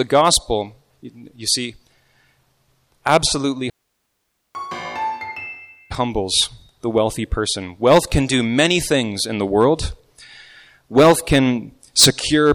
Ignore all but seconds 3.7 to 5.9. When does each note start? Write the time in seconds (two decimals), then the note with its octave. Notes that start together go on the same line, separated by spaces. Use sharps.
4.55 C#6
4.71 G1
4.96 A5
5.21 C7
5.36 E7